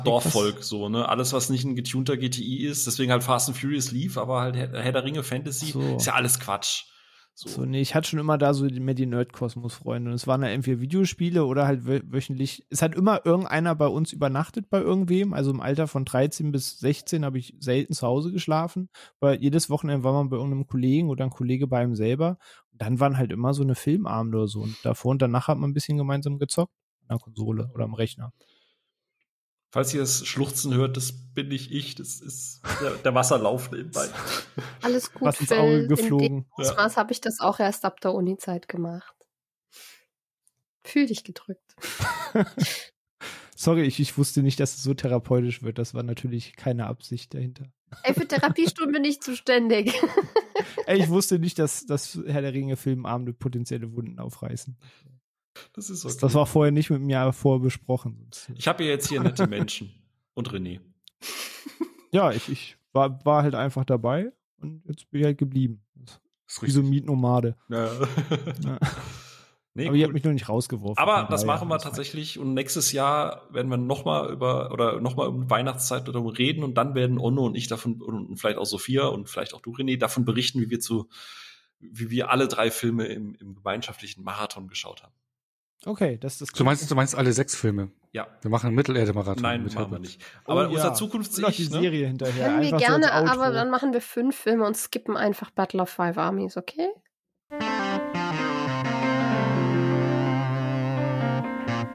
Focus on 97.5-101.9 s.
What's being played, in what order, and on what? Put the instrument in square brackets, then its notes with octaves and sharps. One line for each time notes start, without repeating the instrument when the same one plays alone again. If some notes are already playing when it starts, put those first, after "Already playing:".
Already playing: [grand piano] D4
[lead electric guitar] A3
[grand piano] C4
[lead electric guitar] G3
[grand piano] D4
[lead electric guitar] F3
D#3
[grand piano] C4
[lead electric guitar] D3
C3
[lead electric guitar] C3 [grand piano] A#3
[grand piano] C4
A#3
A3
G3
F3
F3
D4
D4
C4
D4
D4
A#3
C4
[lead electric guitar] A#2